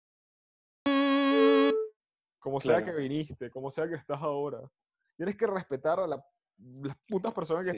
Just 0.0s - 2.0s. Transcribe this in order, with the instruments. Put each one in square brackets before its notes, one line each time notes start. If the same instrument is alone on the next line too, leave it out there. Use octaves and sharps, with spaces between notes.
[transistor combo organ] C#4
[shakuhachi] A4